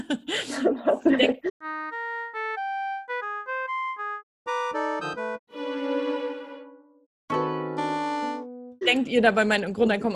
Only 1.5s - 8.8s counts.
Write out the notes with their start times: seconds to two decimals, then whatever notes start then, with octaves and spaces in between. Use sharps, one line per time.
1.62 D#4
1.92 A#4
2.34 A4
2.57 G5
3.09 B4
3.22 G#4
3.47 C5
3.68 C6
3.98 G#4
4.47 B4 A#5 D6
4.74 D#4 A4 D5
5.01 D3 D#3 F3 D#6 E6 G6
5.16 A3 B4
5.53 C#4 D4 B4
7.30 D#3 C4 C#4 F#4 A4 B4
7.78 D4
8.22 B3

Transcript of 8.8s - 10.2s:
denkt, ihr da bei meinem Grundeinkommen